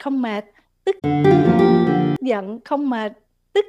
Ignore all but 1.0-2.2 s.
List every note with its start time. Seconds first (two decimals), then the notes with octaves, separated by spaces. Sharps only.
1.04 D3
1.24 G4
1.31 F4
1.45 F3 A#3 F4
1.59 G4
1.87 D3